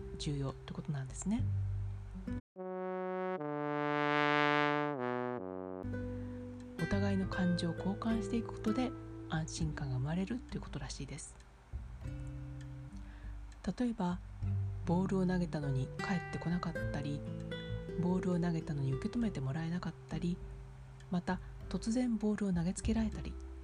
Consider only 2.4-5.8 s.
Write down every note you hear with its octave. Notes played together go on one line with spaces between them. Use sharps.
F#3
D3
B2
F#2